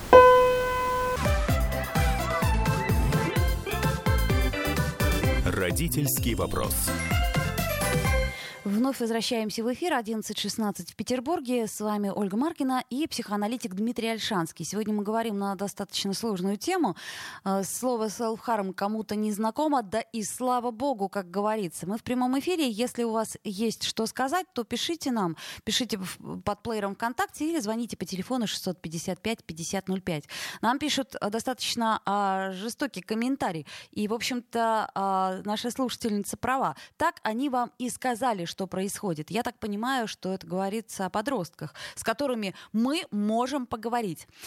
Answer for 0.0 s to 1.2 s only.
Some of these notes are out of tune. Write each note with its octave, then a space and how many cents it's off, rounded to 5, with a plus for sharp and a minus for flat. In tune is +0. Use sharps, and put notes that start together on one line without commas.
B4 +30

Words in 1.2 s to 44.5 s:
Родительский вопрос. Вновь возвращаемся в эфир 11.16 в Петербурге. С вами Ольга Маркина и психоаналитик Дмитрий Альшанский. Сегодня мы говорим на достаточно сложную тему. Э, слово self-harm кому-то не знакомо, да и слава богу, как говорится. Мы в прямом эфире. Если у вас есть что сказать, то пишите нам. Пишите под плеером ВКонтакте или звоните по телефону 655-5005. Нам пишут э, достаточно а, жестокий комментарий. И, в общем-то, а, наша слушательница права. Так они вам и сказали, что происходит. Я так понимаю, что это говорится о подростках, с которыми мы можем поговорить.